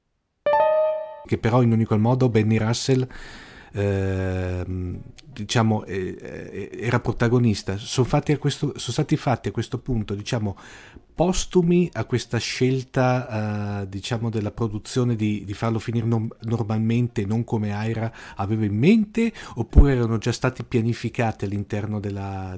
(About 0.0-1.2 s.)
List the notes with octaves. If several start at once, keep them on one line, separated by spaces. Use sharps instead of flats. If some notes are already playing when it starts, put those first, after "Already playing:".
D5
A5
D#5